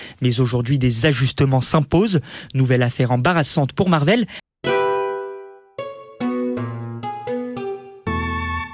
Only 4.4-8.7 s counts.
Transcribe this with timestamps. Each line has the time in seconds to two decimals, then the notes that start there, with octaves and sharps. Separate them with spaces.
4.64 G4 B4 E5
5.79 C#5
6.20 B3 F#4
6.57 A#2
7.03 G#4
7.27 B3
7.57 G4
8.07 E2 B2 E3 A3 A5 C#6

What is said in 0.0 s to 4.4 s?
Mais aujourd'hui, des ajustements s'imposent. Nouvelle affaire embarrassante pour Marvel.